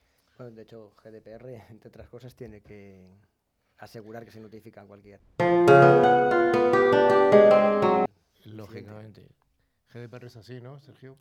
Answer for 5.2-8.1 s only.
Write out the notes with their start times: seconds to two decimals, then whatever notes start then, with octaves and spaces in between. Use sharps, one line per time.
5.40 F3
5.68 C#3
5.82 B3
6.03 F#5
6.31 F4
6.54 B3
6.73 G4
6.92 D4
7.10 G4
7.32 G#3
7.51 C4
7.82 F#3